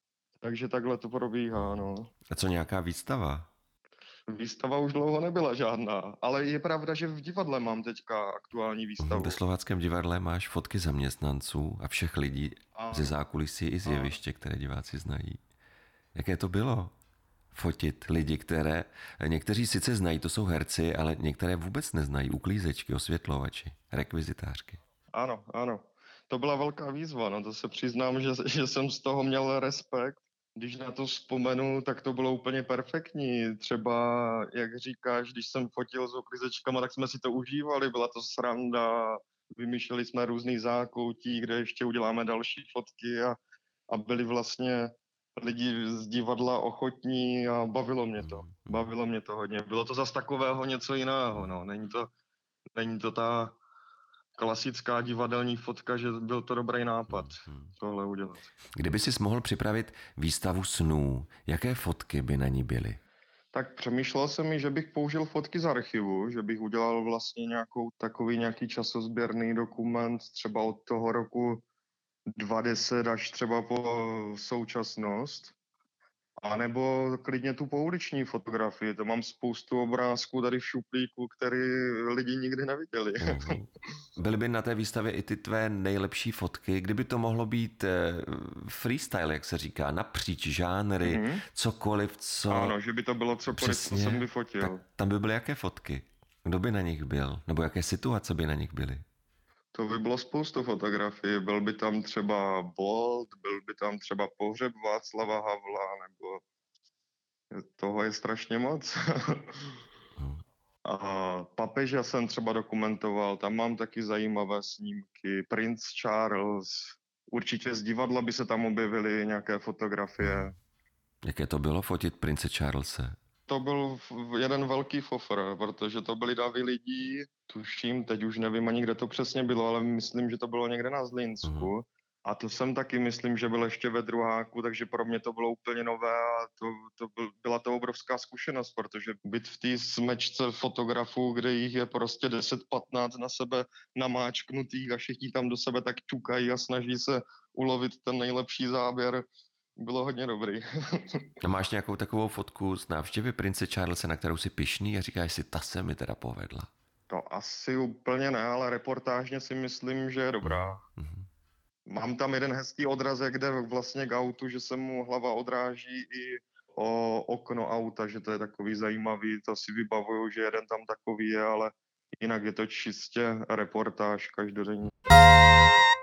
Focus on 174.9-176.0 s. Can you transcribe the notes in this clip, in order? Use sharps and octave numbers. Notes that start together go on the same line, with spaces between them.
D#2 G#4 C5 F5 A#5 C6